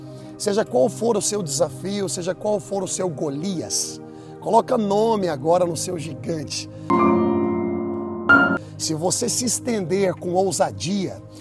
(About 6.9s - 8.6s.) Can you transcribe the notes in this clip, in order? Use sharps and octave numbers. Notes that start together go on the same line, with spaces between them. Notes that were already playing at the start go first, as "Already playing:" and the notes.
Already playing: A2 F3 A#5 C6
D6
F6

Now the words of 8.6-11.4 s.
Se você se estender com ousadia,